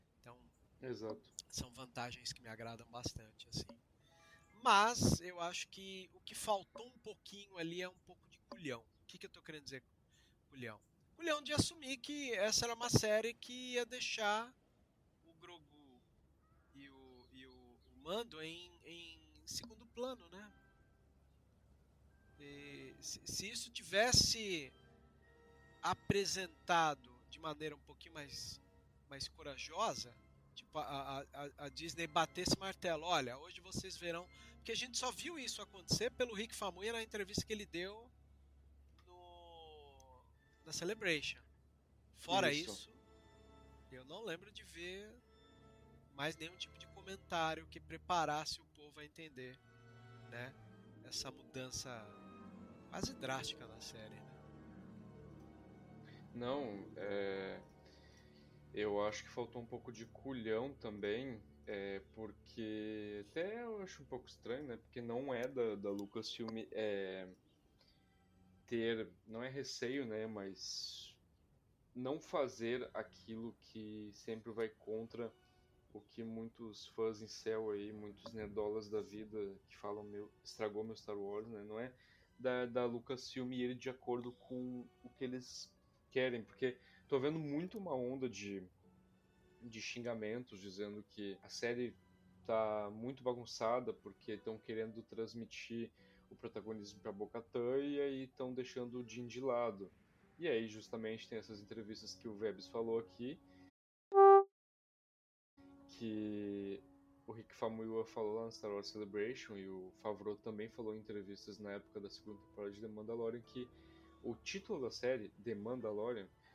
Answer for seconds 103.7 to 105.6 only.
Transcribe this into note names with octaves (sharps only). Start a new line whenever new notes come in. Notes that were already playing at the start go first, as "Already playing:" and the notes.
G4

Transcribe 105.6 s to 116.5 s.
que o Rick Famuyiwa falou lá no Star Wars Celebration e o Favreau também falou em entrevistas na época da segunda temporada de The Mandalorian que o título da série, The Mandalorian,